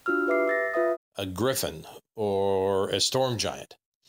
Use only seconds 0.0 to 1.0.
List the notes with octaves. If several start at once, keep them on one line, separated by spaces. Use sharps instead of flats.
D4 F4 F#4 E6 F6
G4 B4 E5 D6 C7
E6 A6 A#6
F4 B4 E5 D#6